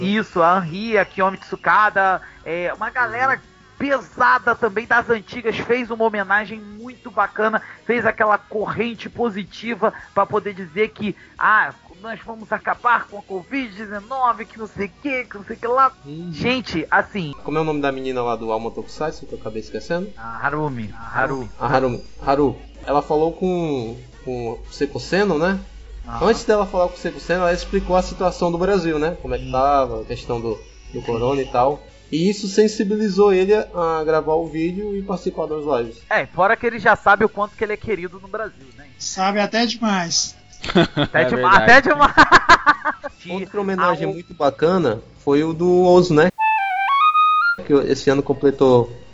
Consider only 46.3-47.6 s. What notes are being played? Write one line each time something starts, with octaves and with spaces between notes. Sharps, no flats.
A5
G5
F#5
G5
C#6
D#6
D#6
F6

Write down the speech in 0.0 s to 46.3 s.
Isso, a Anri, a Kiyomi Tsukada, é, uma galera uhum. pesada também das antigas, fez uma homenagem muito bacana, fez aquela corrente positiva para poder dizer que ah, nós vamos acabar com a Covid-19, que não sei o que, que não sei o que lá. Uhum. Gente, assim. Como é o nome da menina lá do Alma Tokusatsu que eu acabei esquecendo? A Harumi. A Haru. A Harumi. Haru ela falou com, com o Seco Seno, né? Ah. Antes dela falar com o Seco Seno, ela explicou a situação do Brasil, né? Como é que tava, a questão do, do corona e tal. E isso sensibilizou ele a gravar o vídeo e participar das lives. É, fora que ele já sabe o quanto que ele é querido no Brasil, né? Sabe até demais. até, é demais até demais. Outra homenagem ah, muito bacana foi o do Ozo, né?